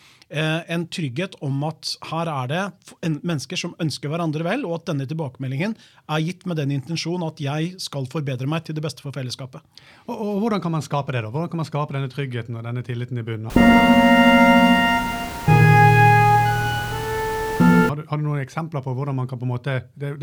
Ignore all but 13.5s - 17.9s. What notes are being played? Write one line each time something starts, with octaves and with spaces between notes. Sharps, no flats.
F#3 A#3 B3 F5 A#5
A#2 D#3 G#4 G#5
F#6
A4
F3 B3 A4 F6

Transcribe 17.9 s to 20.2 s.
Har du, har du noen eksempler på hvordan man kan på en måte, det, det,